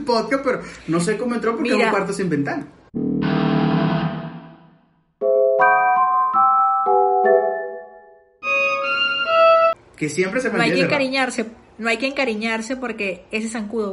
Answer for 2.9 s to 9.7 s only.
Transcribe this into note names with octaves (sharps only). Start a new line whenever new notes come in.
D#1
D#2 E3
G#4 C5 E5
F#5 B5 C#6 D#6 G6 D7
C6
G5 D6 E6
G4 B4 F#5 G#5
G4 G#4 B4 E5 A6
C#5 D#6
F6
E5